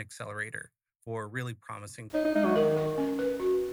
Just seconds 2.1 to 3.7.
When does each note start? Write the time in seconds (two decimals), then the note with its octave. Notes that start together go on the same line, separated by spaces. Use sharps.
2.14 D#4 C#5
2.25 D#4
2.35 G#3 D#4
2.45 F#3
2.56 D#3 A#4
2.77 A#4
2.98 C#4
3.19 B4
3.40 F#4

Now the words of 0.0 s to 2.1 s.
accelerator for really promising